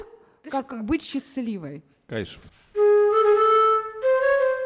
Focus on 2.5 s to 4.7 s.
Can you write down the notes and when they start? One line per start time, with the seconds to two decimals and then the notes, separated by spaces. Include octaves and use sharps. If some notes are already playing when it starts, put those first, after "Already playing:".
2.75 G#4
3.11 A4
3.23 G#4
3.35 A4
4.03 C5
4.21 C#5
4.39 C5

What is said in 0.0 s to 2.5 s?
Как как быть счастливой. Кайшев.